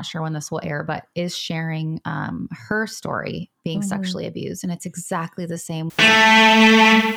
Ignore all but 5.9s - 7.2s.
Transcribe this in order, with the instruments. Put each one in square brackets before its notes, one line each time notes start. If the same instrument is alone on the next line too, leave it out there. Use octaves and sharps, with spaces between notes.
[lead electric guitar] A3